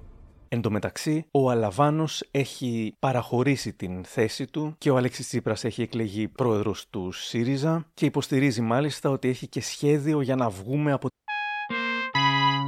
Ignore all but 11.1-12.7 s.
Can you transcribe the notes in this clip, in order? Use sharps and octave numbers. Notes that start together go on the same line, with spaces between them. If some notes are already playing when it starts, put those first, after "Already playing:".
G#5
A#3 C5
C#3 G#4 B5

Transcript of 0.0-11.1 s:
Εν τω μεταξύ, ο Αλαβάνος έχει παραχωρήσει την θέση του και ο Αλέξης Τσίπρας έχει εκλεγεί πρόεδρος του ΣΥΡΙΖΑ και υποστηρίζει μάλιστα ότι έχει και σχέδιο για να βγούμε από